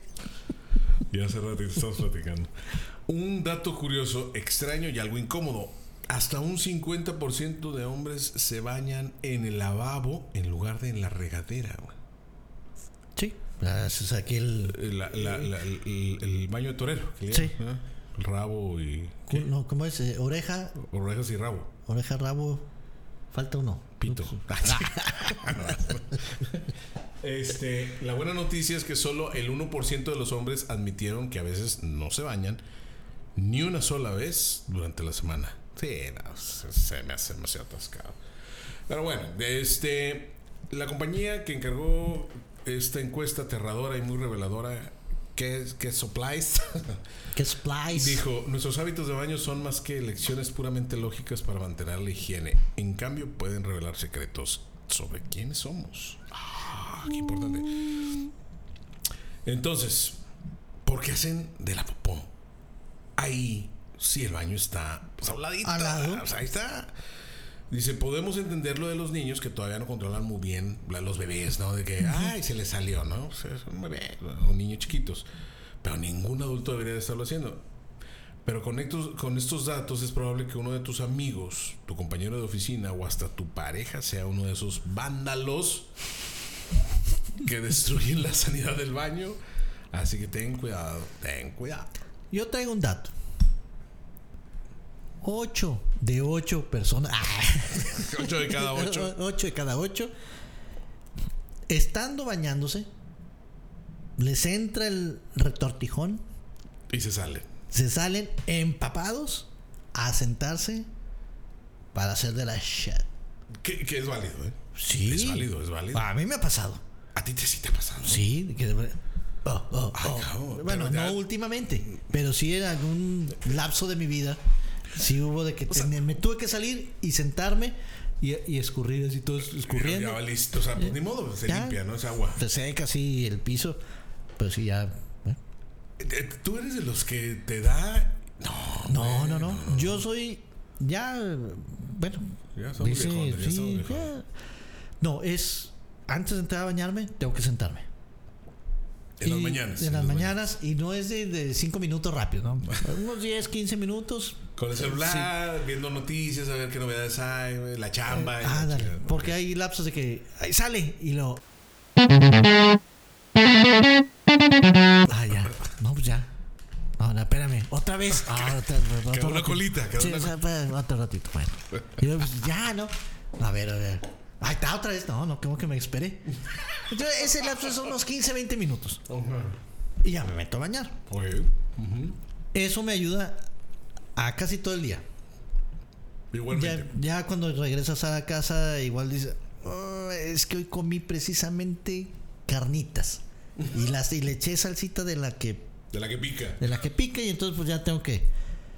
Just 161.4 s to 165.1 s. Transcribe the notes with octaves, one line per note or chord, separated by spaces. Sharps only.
B3
C#3
C#3
A2
G#3
A3
B3
A3
B3
A3
C#4
D4
D4
C#4
F#3
F#3